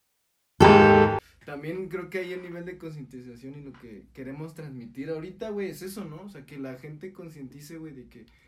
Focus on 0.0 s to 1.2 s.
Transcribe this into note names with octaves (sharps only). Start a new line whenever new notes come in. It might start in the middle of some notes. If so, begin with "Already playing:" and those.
D#2 G#2 G4 A4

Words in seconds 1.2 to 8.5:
también creo que hay el nivel de concientización y lo que queremos transmitir ahorita, güey, es eso, ¿no? O sea, que la gente concientice, güey, de que